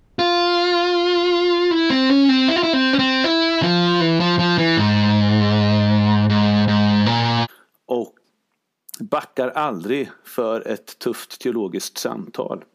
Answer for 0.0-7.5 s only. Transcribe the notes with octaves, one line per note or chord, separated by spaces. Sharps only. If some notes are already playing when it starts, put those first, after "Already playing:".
F4
E4
C4
C#4
C4
E4
F4
E4
C4
C#4
C4
E4
F3
E3
F3
F3
E3
G#2
G#2
G#2
A#2